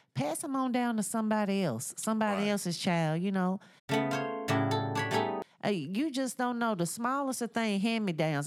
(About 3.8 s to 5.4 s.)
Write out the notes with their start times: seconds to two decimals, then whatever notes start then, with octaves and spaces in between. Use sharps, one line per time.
3.89 C#3 A3 B3
4.11 F4 C5 C#5
4.48 A2 C#3 F#3 D4 E4 G4
4.71 A4
4.95 D4 C#5 B5
5.11 G3 A3 B3 D#4 G#4 A4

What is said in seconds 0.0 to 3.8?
Pass them on down to somebody else, somebody Right. else's child, you know.